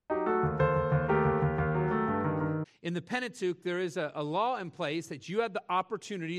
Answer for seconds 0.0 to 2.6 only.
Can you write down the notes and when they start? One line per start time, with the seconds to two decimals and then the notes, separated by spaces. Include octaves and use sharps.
0.10 F#3 D#4 G4
0.26 A3 F#4 A4
0.43 D#2
0.59 D#2 A4 C5
0.76 D#2
0.92 D#2
1.09 A3 G4 A#4
1.25 D#2
1.42 D#2
1.58 D#2
1.75 F#3
1.91 A3
2.08 G2
2.24 D#3
2.40 D#3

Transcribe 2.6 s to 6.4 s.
in the Pentateuch, there is a, a law in place that you have the opportunity,